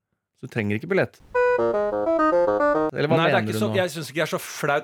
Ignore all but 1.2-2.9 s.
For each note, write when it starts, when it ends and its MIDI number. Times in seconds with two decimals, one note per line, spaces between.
1.35 1.56 71
1.58 1.70 46
1.73 1.87 56
1.92 2.05 44
2.06 2.15 64
2.19 2.29 63
2.32 2.45 53
2.47 2.59 44
2.59 2.70 62
2.74 2.87 51